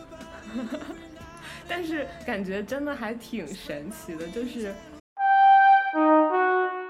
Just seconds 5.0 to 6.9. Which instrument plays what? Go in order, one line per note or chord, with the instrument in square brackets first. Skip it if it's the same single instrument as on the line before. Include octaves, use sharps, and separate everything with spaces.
[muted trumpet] G5
D#4
F#4